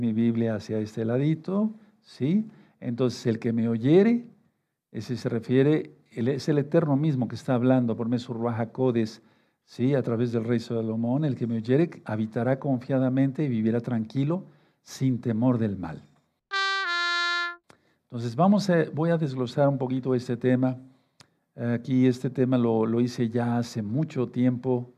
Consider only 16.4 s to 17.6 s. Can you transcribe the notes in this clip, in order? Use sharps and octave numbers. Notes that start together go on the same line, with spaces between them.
G4
F4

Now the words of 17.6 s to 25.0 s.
Entonces, vamos voy a desglosar un poquito este tema. Aquí este tema lo, lo hice ya hace mucho tiempo,